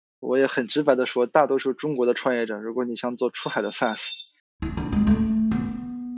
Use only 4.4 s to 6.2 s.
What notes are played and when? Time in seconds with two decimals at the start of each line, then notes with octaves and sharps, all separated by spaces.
4.62 E4
4.77 D4
4.92 G#3
5.07 A3
5.51 B3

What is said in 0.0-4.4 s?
我也很直白的说，大多数中国的创业者，如果你想做出海的 SaaS，